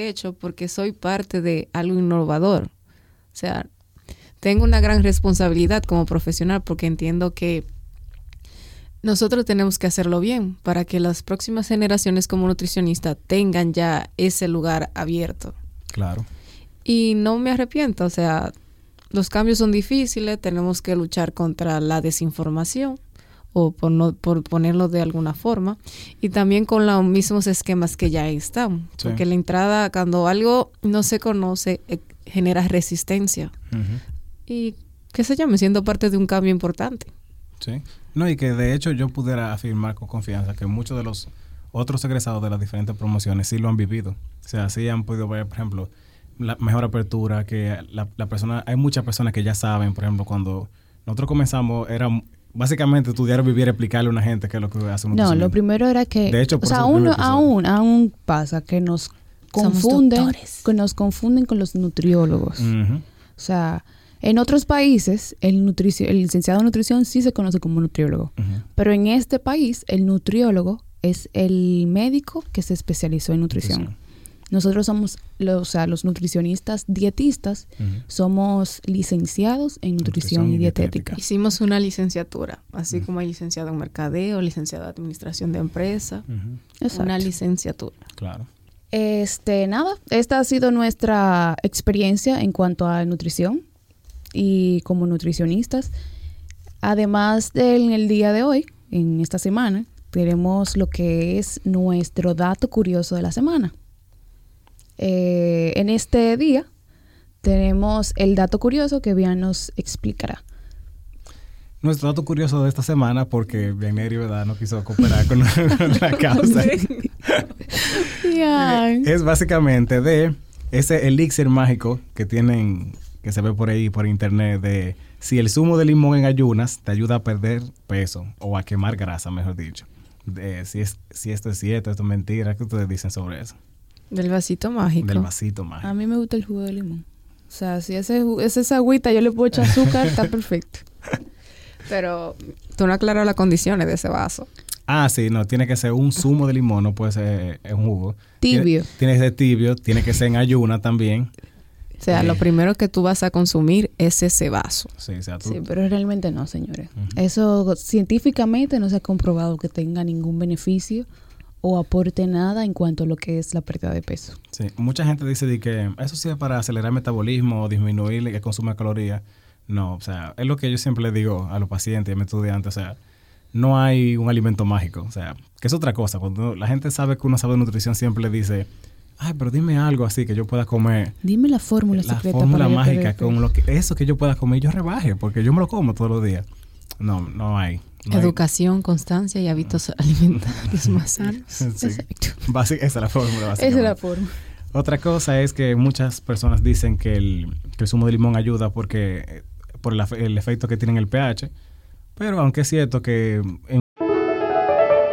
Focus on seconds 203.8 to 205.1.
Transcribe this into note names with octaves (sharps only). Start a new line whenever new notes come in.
E4 A4
G#4
F#4
E5
G#4 E5
F#5
E5
D5
A4 E5
D5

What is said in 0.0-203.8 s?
he hecho porque soy parte de algo innovador. O sea, tengo una gran responsabilidad como profesional porque entiendo que nosotros tenemos que hacerlo bien para que las próximas generaciones como nutricionista tengan ya ese lugar abierto. Claro. Y no me arrepiento, o sea, los cambios son difíciles, tenemos que luchar contra la desinformación o por, no, por ponerlo de alguna forma, y también con los mismos esquemas que ya están, Sí. porque la entrada, cuando algo no se conoce, eh, genera resistencia. Y qué sé yo, me siento parte de un cambio importante. Sí. No, y que de hecho yo pudiera afirmar con confianza que muchos de los otros egresados de las diferentes promociones sí lo han vivido. O sea, sí han podido ver, por ejemplo, la mejor apertura, que la, la persona, hay muchas personas que ya saben, por ejemplo, cuando nosotros comenzamos, era básicamente estudiar, vivir, explicarle a una gente qué es lo que hace un No, lo primero era que, De hecho, o sea, episodio. aún, aún pasa que nos confunden, que nos confunden con los nutriólogos. O sea, en otros países el, el licenciado en nutrición sí se conoce como nutriólogo, pero en este país el nutriólogo es el médico que se especializó en nutrición. Nutrición. Nosotros somos los, o sea, los nutricionistas dietistas, somos licenciados en nutrición, Nutrición y dietética. dietética. Hicimos una licenciatura, así como hay licenciado en mercadeo, licenciado en administración de empresa. Exacto. una licenciatura. Claro. Este, nada, esta ha sido nuestra experiencia en cuanto a nutrición y como nutricionistas. Además del en el día de hoy, en esta semana, tenemos lo que es nuestro dato curioso de la semana. Eh, en este día tenemos el dato curioso que Bian nos explicará. Nuestro dato curioso de esta semana, porque Bianeri, ¿verdad? No quiso cooperar con la causa. Bian. Es básicamente de ese elixir mágico que tienen, que se ve por ahí por internet, de si el zumo de limón en ayunas te ayuda a perder peso o a quemar grasa, mejor dicho. De, si, es, si esto es cierto, esto es mentira, ¿qué ustedes dicen sobre eso? Del vasito mágico. Del vasito A mágico. mí me gusta el jugo de limón. O sea, si ese, es esa agüita yo le puedo echar azúcar, está perfecto. Pero tú no aclaras las condiciones de ese vaso. Ah, sí, no, tiene que ser un zumo de limón, no puede ser eh, un jugo. Tibio. Tiene, tiene que ser tibio, tiene que ser en ayuna también. O sea, lo primero que tú vas a consumir es ese vaso. Sí, o sea, tú, Sí, pero realmente no, señores. Eso científicamente no se ha comprobado que tenga ningún beneficio o aporte nada en cuanto a lo que es la pérdida de peso. sí. Mucha gente dice de que eso sí es para acelerar el metabolismo o disminuir el consumo de calorías. No, o sea, es lo que yo siempre le digo a los pacientes y a mis estudiantes, o sea, no hay un alimento mágico, o sea, que es otra cosa. Cuando la gente sabe que uno sabe de nutrición, siempre le dice, ay, pero dime algo así que yo pueda comer. Dime la fórmula la secreta fórmula para yo mágica con lo que eso que yo pueda comer y yo rebaje porque yo me lo como todos los días no no hay, no hay. Educación, constancia y hábitos alimentarios más sanos. Sí. Exacto. Basi- esa es la fórmula Esa básicamente. es la forma. otra cosa es que muchas personas dicen que el, que el zumo de limón ayuda porque por el, efe- el efecto que tiene en el pH pero aunque es cierto que en